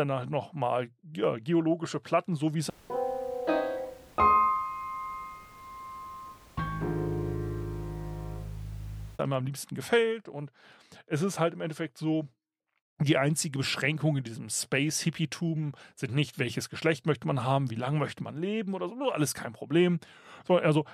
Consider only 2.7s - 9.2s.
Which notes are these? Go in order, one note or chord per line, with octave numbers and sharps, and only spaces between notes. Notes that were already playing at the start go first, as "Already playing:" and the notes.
B3 C4
C4 C#4 D#4 E4
C6 D#6
G#1 D#3 C#6 G6
G#2 D3 F3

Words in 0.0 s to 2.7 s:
dann halt nochmal ja, geologische Platten, so wie es